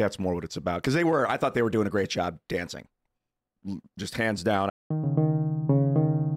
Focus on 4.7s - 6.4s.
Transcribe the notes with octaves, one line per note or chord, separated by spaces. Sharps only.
D#3
C#3
D#3
C#3
D#3